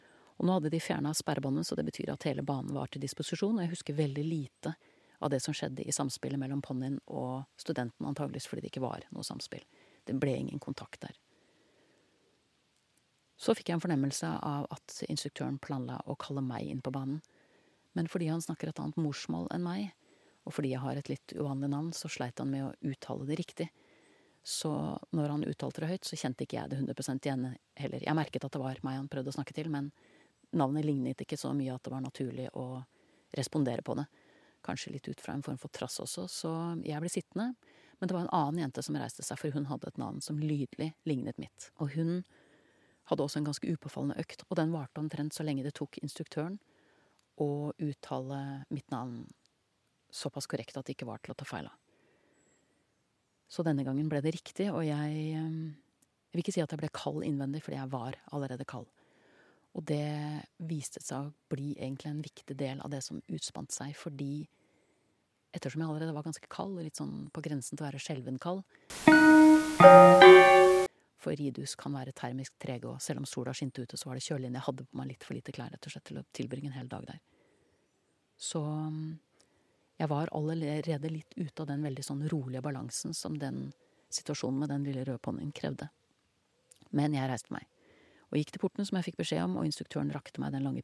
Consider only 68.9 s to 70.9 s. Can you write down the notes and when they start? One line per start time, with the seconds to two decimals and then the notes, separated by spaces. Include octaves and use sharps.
69.08 D#4 F#6
69.80 F3 A#4 C#5 G5 D#6
70.22 F#4 C#5 D5 G5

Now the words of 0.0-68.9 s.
Og nå hadde de fjerna sperrebåndet, så det betyr at hele banen var til disposisjon, og jeg husker veldig lite av det som skjedde i samspillet mellom ponnien og studenten, antageligvis fordi det ikke var noe samspill. Det ble ingen kontakt der. Så fikk jeg en fornemmelse av at instruktøren planla å kalle meg inn på banen, men fordi han snakker et annet morsmål enn meg, og fordi jeg har et litt uvanlig navn, så sleit han med å uttale det riktig. Så når han uttalte det høyt, så kjente ikke jeg det 100% igjen heller. Jeg merket at det var meg han prøvde å snakke til, men navnet lignet ikke så mye at det var naturlig å respondere på det. Kanskje litt ut fra en form for trass også, så jeg ble sittende. Men det var en annen jente som reiste seg, for hun hadde et navn som lydelig lignet mitt. Og hun hadde også en ganske upåfallende økt, og den varte omtrent så lenge det tok instruktøren å uttale mitt navn såpass korrekt at det ikke var til å ta feil av. Så denne gangen ble det riktig, og jeg eh, Jeg vil ikke si at jeg ble kald innvendig, fordi jeg var allerede kald. Og det viste seg å bli egentlig en viktig del av det som utspant seg, fordi ettersom jeg allerede var ganske kald, litt sånn på grensen til å være skjelven kald,